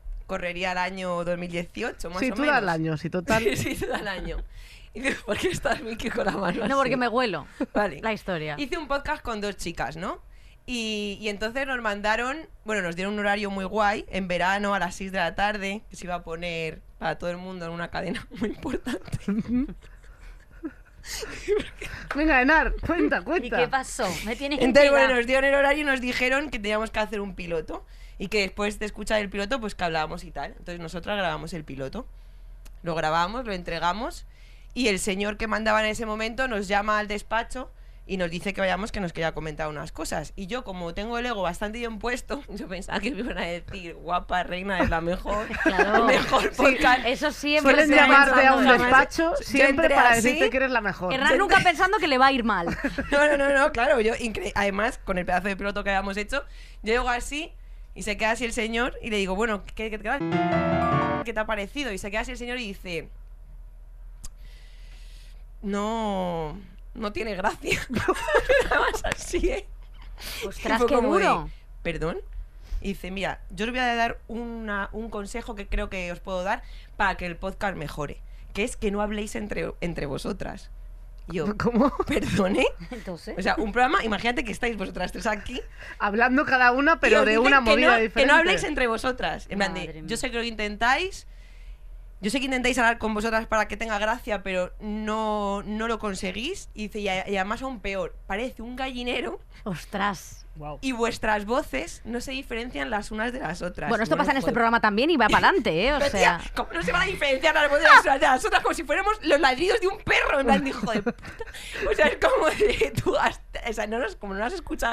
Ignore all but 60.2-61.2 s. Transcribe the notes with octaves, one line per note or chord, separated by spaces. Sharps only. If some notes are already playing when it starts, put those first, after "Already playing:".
Already playing: E3
F3 F5
E2 E5
E2 F5
D6
D3 C#6
A#5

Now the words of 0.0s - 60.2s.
Correría el año 2018, más Sí, o tú menos. das el año, si total. Sí, sí, el año. Y digo, ¿por qué estás Miki con la mano No, porque me huelo Vale. la historia. Hice un podcast con dos chicas, ¿no? Y, y entonces nos mandaron, bueno, nos dieron un horario muy guay, en verano a las 6 de la tarde, que se iba a poner para todo el mundo en una cadena muy importante. Venga, Enar, cuenta, ¿Y cuenta. qué pasó? Me tienes que Entonces, bueno, nos dieron el horario y nos dijeron que teníamos que hacer un piloto. Y que después de escuchar el piloto, pues que hablábamos y tal. Entonces nosotras grabamos el piloto. Lo grabamos, lo entregamos. Y el señor que mandaba en ese momento nos llama al despacho y nos dice que vayamos, que nos quería comentar unas cosas. Y yo, como tengo el ego bastante bien puesto, yo pensaba que me iban a decir, guapa reina, es la mejor, Claro. mejor podcast. Eso siempre Suelen llamarte a un despacho Yo siempre para así, decirte que eres la mejor. Hernán nunca pensando que le va a ir mal. No, no, no, no, claro, yo además con el pedazo de piloto que habíamos hecho, yo llego así y se queda así el señor y le digo, bueno, ¿qué, qué, tal?